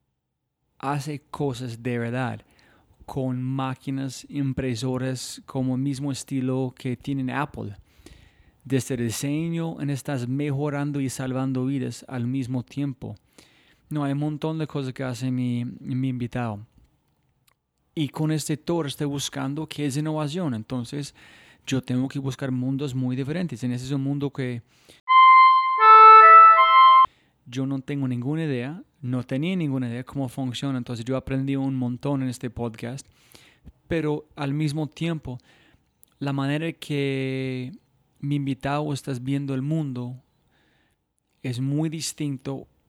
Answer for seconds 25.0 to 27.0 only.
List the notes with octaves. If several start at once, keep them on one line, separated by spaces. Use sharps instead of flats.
C6
A4
E5
C6